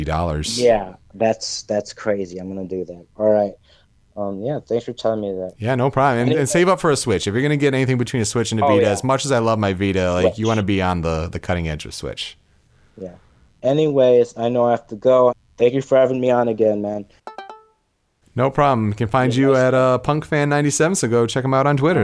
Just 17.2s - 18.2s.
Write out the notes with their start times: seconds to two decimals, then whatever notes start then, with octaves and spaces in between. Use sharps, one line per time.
17.27 A4
17.38 G4
17.49 A4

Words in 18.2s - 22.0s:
No problem. Can find Yeah, you nice. at uh, PunkFan97, so go check him out on Twitter.